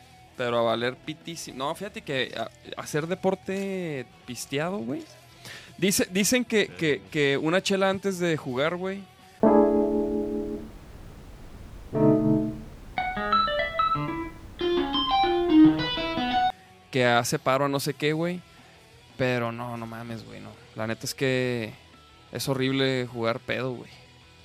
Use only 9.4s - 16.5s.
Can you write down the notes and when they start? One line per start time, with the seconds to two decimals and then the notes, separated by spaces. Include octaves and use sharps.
9.43 A3 D4 E4 G#4
11.93 B2 D3 A3 D#4
12.98 F#5
13.17 G#3
13.32 E6
13.47 D5
13.59 E5
13.79 E6
13.95 D3
14.08 E4
14.61 F4
14.77 C#4
14.94 C6
15.11 G5
15.23 F4
15.50 D#4
15.64 D#3
15.79 B4
15.97 E4
16.17 B3
16.31 F#5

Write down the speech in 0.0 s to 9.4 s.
pero a valer pitísimo. No, fíjate que a- hacer deporte pisteado, güey. Dice, dicen que, que, que una chela antes de jugar, güey,